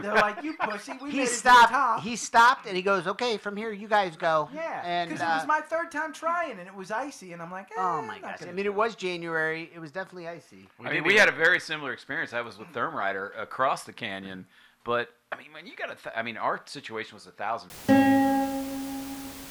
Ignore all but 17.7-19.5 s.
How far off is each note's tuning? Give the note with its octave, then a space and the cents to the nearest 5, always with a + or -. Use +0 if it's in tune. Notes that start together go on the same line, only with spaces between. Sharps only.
C#4 -35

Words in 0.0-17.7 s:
They're like, "You pussy, we made he it to the stopped. top." He stopped and he goes, "Okay, from here you guys go." yeah, And because it uh, was my third time trying and it was icy, and I'm like, eh, Oh my not gosh! I mean, it was January. It was definitely icy. I mean, we had a very similar experience. I was with Thermrider across the canyon, but I mean, when you got a, th- I mean, our situation was a thousand